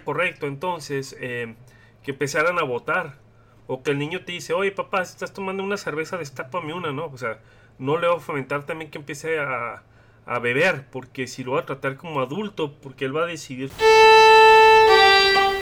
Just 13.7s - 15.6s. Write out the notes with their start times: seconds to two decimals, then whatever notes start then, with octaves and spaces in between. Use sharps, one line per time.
13.81 A4
14.88 G4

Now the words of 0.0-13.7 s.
correcto entonces eh, que empezaran a votar, O que el niño te dice, oye papá, si estás tomando una cerveza, destápame una, ¿no? O sea, no le voy a fomentar también que empiece a, a beber, porque si lo va a tratar como adulto, porque él va a decidir